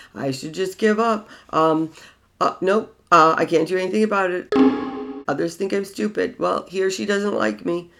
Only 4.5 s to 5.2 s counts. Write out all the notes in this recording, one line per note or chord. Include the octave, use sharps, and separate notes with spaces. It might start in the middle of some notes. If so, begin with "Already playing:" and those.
C4 C#4 G#4